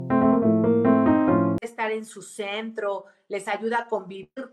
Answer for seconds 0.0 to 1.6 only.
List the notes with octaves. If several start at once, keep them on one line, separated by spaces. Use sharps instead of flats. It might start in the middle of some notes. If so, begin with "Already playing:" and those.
Already playing: C3 F3
A3 C4
A3 C4
A#3
A2 F3 A3
A#3
A3 C4
C4 D#4
A2 F3 C#4 F4